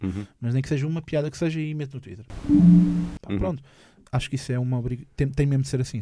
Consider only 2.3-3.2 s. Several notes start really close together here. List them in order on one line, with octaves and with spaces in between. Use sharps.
C#4 D4 G3 F3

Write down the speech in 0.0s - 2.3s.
Uhum. Mas nem que seja uma piada que seja e meto no Twitter.